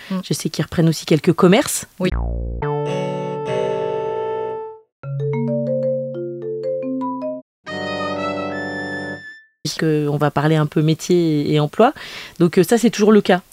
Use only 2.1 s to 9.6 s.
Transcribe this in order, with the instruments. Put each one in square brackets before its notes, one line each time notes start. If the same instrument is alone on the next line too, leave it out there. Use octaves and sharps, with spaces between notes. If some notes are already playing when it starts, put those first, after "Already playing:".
[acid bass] A#1
[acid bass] D3 [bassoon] A4
[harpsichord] B2 F#3
B1 G2 B2
[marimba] C#3
A4
A#3
D5
C5
C5
F4
A4
C5
C4
B5
D#5
[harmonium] G2 D3 F#3 [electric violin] D#5 D#6
[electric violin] E5 E6
A6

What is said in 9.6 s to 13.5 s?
puisqu'on va parler un peu métier et emploi. Donc euh, ça, c'est toujours le cas?